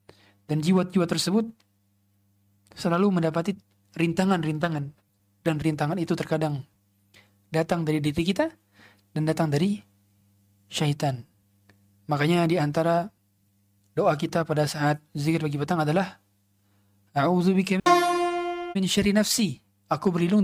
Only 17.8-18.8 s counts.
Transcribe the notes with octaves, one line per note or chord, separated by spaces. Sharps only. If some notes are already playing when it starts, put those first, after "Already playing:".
F4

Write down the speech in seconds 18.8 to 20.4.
min syarri nafsi. Aku berlindung